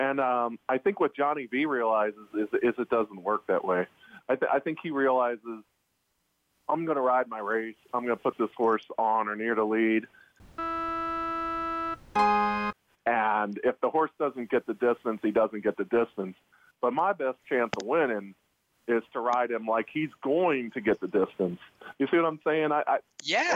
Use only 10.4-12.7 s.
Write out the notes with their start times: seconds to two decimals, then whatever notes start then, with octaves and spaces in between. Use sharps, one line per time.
10.58 E4
12.15 G#3 G#4 C5 C6 D#6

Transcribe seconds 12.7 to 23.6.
And if the horse doesn't get the distance, he doesn't get the distance. But my best chance of winning is to ride him like he's going to get the distance. You see what I'm saying? I, I yeah.